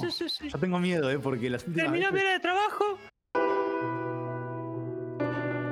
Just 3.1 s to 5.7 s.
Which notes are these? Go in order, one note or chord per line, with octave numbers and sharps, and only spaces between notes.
E4 G4 B4
B2
E4
B2
B2 D4
D4